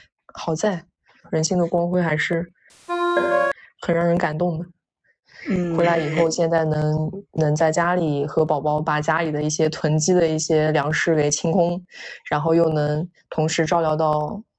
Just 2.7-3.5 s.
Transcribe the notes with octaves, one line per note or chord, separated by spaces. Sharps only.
F4
D5
C#5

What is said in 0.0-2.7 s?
好在人性的光辉还是